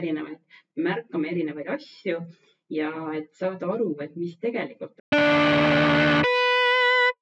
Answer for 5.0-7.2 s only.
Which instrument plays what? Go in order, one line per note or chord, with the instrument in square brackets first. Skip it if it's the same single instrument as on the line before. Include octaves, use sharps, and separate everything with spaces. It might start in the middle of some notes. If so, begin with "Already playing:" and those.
[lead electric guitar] D#2 D4
B4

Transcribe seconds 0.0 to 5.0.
erinevaid, märkame erinevaid asju ja et saada aru, et mis tegelikult